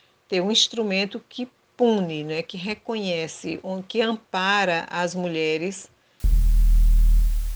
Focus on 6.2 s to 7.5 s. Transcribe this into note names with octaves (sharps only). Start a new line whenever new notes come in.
D#1